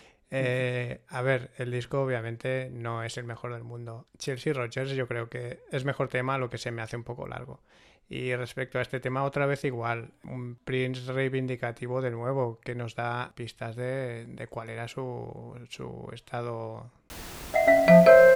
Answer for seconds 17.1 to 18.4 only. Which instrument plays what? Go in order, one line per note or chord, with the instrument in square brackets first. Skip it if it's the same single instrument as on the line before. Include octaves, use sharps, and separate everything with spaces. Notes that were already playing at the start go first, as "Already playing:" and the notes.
[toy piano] D#5 E5 F#5
C#4 E5 F5
[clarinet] F3 [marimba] E5 [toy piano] F5
[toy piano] A#4 C#5 [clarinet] C5 [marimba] E5